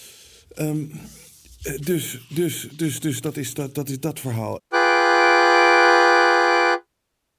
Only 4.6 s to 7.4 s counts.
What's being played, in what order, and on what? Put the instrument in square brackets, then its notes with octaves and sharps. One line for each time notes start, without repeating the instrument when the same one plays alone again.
[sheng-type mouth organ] F4 G#4 B4 G5 D6 F#6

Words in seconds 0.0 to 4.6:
Ehm, eh, dus, dus, dus, dus dat, is dat, dat is dat verhaal.